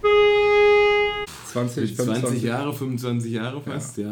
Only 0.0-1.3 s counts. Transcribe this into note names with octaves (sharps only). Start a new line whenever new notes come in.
G#4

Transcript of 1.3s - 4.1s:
20, 20 Jahre, 25 Jahre fast, ja.